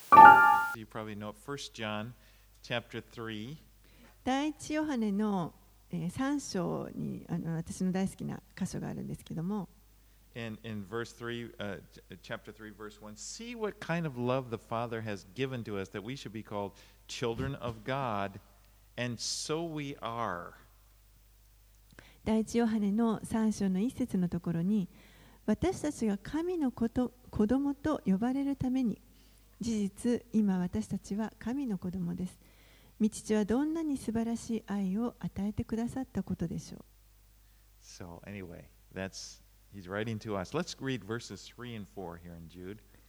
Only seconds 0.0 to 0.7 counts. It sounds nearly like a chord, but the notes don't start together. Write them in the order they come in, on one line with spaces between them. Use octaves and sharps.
D6 A5 G#5 F6